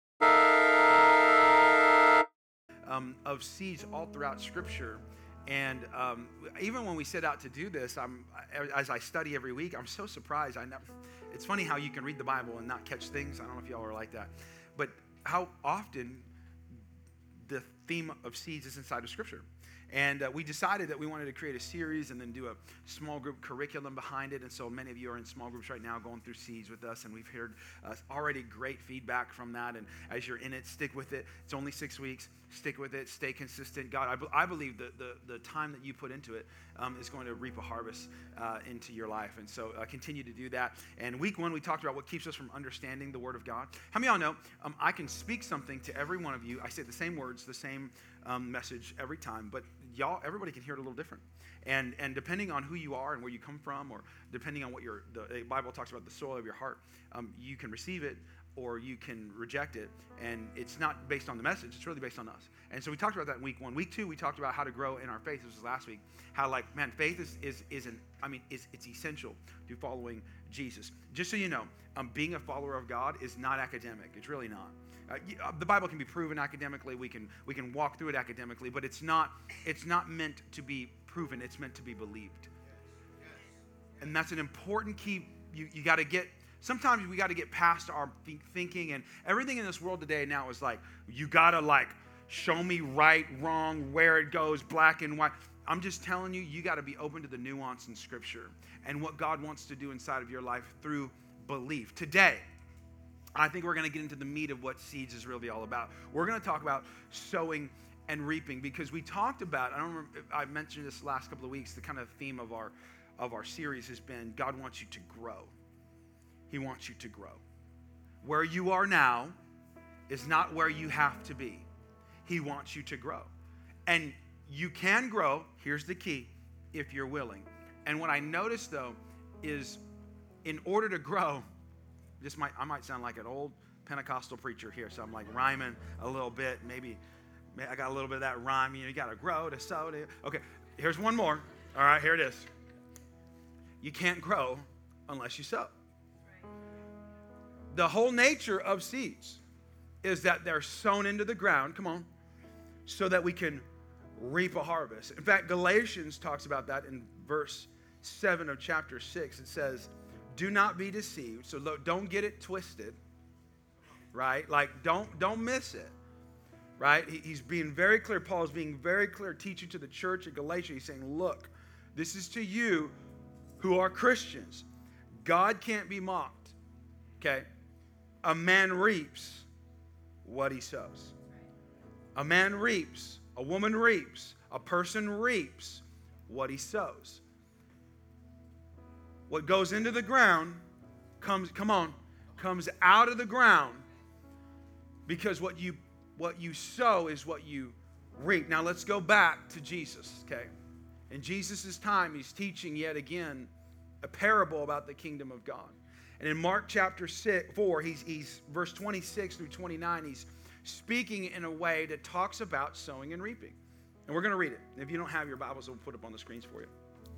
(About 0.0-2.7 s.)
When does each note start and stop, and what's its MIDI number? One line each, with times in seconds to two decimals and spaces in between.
0.21 2.21 63
0.21 2.21 69
0.21 2.21 70
0.21 2.21 76
0.21 2.21 77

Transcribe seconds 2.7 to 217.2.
um, of seeds all throughout Scripture. And um, even when we set out to do this, I'm, as I study every week, I'm so surprised. I never, it's funny how you can read the Bible and not catch things. I don't know if y'all are like that. But how often the theme of seeds is inside of Scripture. And uh, we decided that we wanted to create a series and then do a small group curriculum behind it. And so many of you are in small groups right now going through seeds with us. And we've heard uh, already great feedback from that. And as you're in it, stick with it. It's only six weeks. Stick with it. Stay consistent. God, I, be- I believe that the, the time that you put into it um, is going to reap a harvest uh, into your life. And so uh, continue to do that. And week one, we talked about what keeps us from understanding the Word of God. How many of y'all know um, I can speak something to every one of you? I say the same words, the same um, message every time, but y'all, everybody can hear it a little different. And, and depending on who you are and where you come from, or depending on what your, the Bible talks about the soil of your heart, um, you can receive it or you can reject it. And it's not based on the message, it's really based on us. And so we talked about that in week one. Week two, we talked about how to grow in our faith. This was last week. How, like, man, faith is, is, is an, I mean, is, it's essential to following Jesus. Just so you know, um, being a follower of God is not academic. It's really not. Uh, uh, the Bible can be proven academically. We can, we can walk through it academically, but it's not, it's not meant to be proven. It's meant to be believed. And that's an important key. You, you got to get sometimes we got to get past our thinking and everything in this world today now is like you got to like show me right wrong where it goes black and white i'm just telling you you got to be open to the nuance in scripture and what god wants to do inside of your life through belief today I think we're going to get into the meat of what seeds is really all about. We're going to talk about sowing and reaping because we talked about, I don't remember, I mentioned this last couple of weeks, the kind of theme of our of our series has been God wants you to grow. He wants you to grow. Where you are now is not where you have to be. He wants you to grow. And you can grow, here's the key, if you're willing. And what I noticed though is in order to grow, this might I might sound like an old Pentecostal preacher here, so I'm like rhyming a little bit. Maybe, I got a little bit of that rhyme. You know, you got to grow to sow. To, okay, here's one more. All right, here it is. You can't grow unless you sow. The whole nature of seeds is that they're sown into the ground. Come on, so that we can reap a harvest. In fact, Galatians talks about that in verse 7 of chapter 6. It says, do not be deceived. So don't get it twisted, right? Like don't don't miss it, right? He's being very clear. Paul is being very clear, teaching to the church at Galatia. He's saying, look, this is to you who are Christians. God can't be mocked. Okay, a man reaps what he sows. A man reaps. A woman reaps. A person reaps what he sows. What goes into the ground comes, come on, comes out of the ground because what you what you sow is what you reap. Now let's go back to Jesus, okay? In Jesus' time, he's teaching yet again a parable about the kingdom of God. And in Mark chapter six, 4, he's, he's verse 26 through 29, he's speaking in a way that talks about sowing and reaping. And we're going to read it. If you don't have your Bibles, we'll put it up on the screens for you.